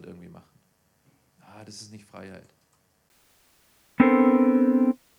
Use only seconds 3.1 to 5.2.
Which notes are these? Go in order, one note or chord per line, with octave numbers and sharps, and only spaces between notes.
B3 C4 D4 A4 A#4 C5